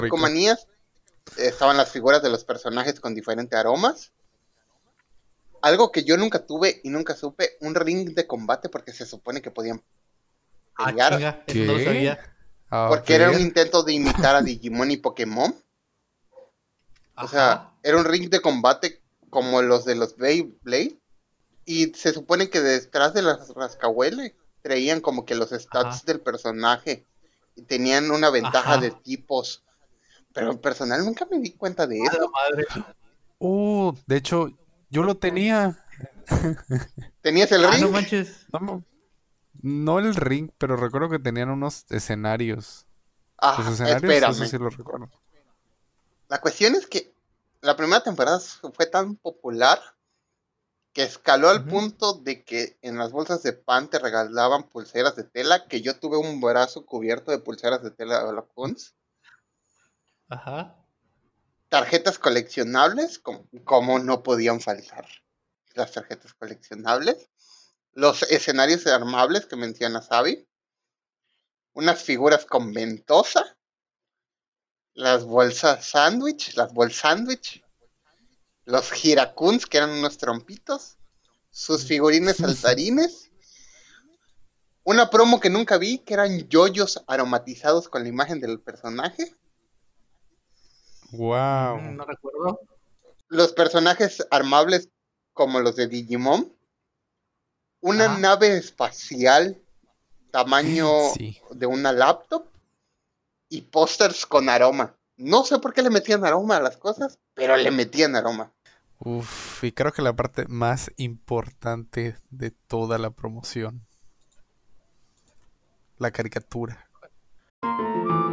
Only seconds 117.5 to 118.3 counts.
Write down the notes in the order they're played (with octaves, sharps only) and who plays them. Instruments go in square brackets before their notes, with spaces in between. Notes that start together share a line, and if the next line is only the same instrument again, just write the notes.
[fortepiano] A#3 [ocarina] C6
[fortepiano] A3
[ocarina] A#5
[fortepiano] F3
[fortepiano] E3 [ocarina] D6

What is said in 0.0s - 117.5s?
calcomanías, estaban las figuras de los personajes con diferentes aromas. Algo que yo nunca tuve y nunca supe, un ring de combate porque se supone que podían Ah, pelear. chinga, eso no sabía. Porque era un intento de imitar a Digimon y Pokémon. O sea, Ajá. era un ring de combate como los de los Beyblade. Y se supone que detrás de las rascahuele traían como que los stats Ajá. del personaje. Y tenían una ventaja Ajá. de tipos. Pero en personal nunca me di cuenta de eso. madre. Uh, de hecho, yo lo tenía. ¿Tenías el Ah, ring? no manches. No, el ring, pero recuerdo que tenían unos escenarios. Ah, Los escenarios, espérame. eso sí lo recuerdo. La cuestión es que la primera temporada fue tan popular que escaló al punto de que en las bolsas de pan te regalaban pulseras de tela, que yo tuve un brazo cubierto de pulseras de tela de Holocuns. Ajá. Tarjetas coleccionables, como, como no podían faltar las tarjetas coleccionables, los escenarios armables que menciona Sabi, unas figuras con ventosa, las bolsas sándwich, las bolsas sándwich, los giracuns que eran unos trompitos, sus figurines saltarines, una promo que nunca vi que eran yoyos aromatizados con la imagen del personaje. Wow. Mm, No recuerdo. los personajes armables como los de Digimon, una nave espacial tamaño Sí. de una laptop y pósters con aroma. No sé por qué le metían aroma a las cosas, pero le metían aroma. Uf, y creo que la parte más importante de toda la promoción. La caricatura.